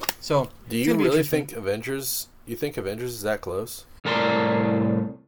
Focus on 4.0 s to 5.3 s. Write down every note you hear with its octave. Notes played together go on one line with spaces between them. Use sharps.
C2 A2 A#4 D5 C6